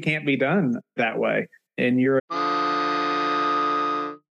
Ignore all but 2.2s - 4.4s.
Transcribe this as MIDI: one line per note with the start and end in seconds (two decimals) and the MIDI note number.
2.32 4.11 50
2.32 4.11 53
2.32 4.11 87